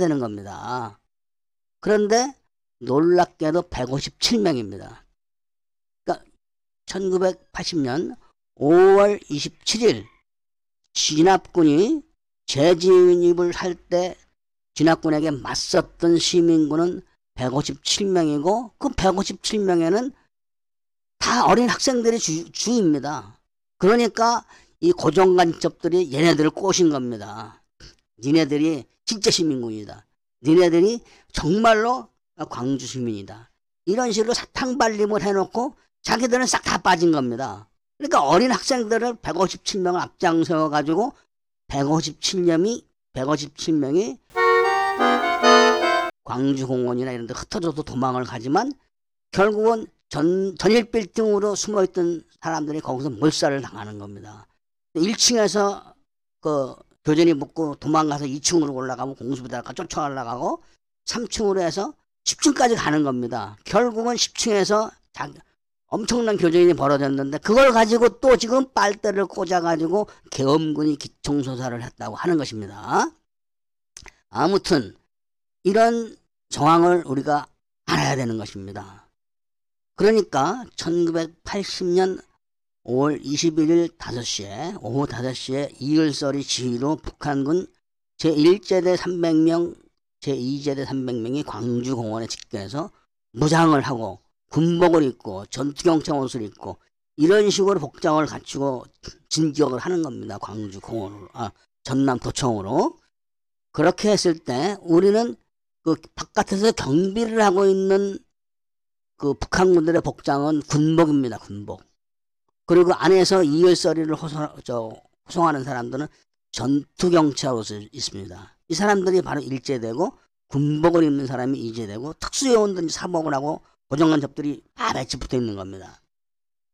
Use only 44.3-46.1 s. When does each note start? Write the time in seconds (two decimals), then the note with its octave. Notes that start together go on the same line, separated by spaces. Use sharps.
44.36 F#4 A#4 F#5
44.64 G4 A#5
44.99 B3 D4 F4 G#4 G5
45.22 F4 F#5
45.43 B3 F4 A4 D#5 D#6 F#6
45.81 E4 F4 C5 F#5 G6